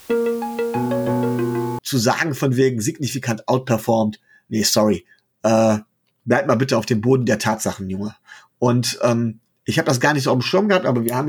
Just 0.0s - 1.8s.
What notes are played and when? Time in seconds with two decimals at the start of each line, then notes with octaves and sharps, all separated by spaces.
0.09 A#3 A#4
0.26 A#4
0.42 G#5
0.59 A#4
0.74 B2 G#5
0.91 C#5
1.06 B2 C#5
1.23 A#4
1.39 F4
1.55 F4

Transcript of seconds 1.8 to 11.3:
zu sagen von wegen signifikant outperformt, nee, sorry. Äh, bleib mal bitte auf dem Boden der Tatsachen, Junge. Und ähm, ich habe das gar nicht so auf dem Schirm gehabt, aber wir haben